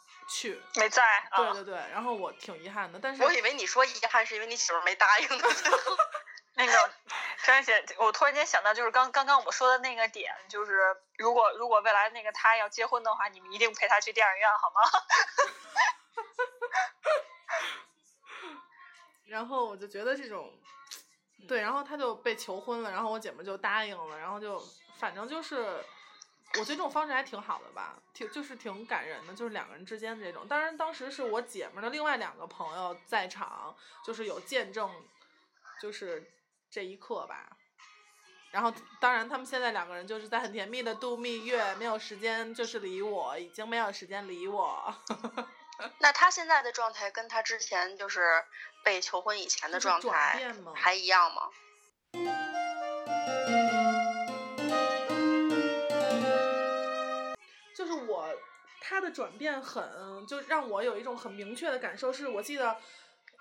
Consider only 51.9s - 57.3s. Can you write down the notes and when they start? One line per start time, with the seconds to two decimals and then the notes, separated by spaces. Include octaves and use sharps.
52.14 F4
52.25 D#4 G5
52.52 F5
52.80 D5
53.06 D4 F5
53.27 C4
53.47 A#3
53.68 A3
54.28 C4
54.58 D4
54.69 C4 D#5
55.05 A#4
55.09 D#4 C5
55.49 D4 A#4
55.90 D4 D5
56.00 C4
56.10 A#3
56.21 C4
56.30 D#5